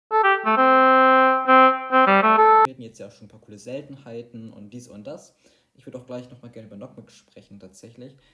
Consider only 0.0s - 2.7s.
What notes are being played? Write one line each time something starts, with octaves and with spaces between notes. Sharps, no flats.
A4
G4
A3
C4
C4
C4
G3
A3
A4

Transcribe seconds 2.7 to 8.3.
Wir hatten jetzt ja auch schon ein paar coole Seltenheiten und dies und das. Ich würde auch gleich nochmal gerne über Knockback sprechen tatsächlich.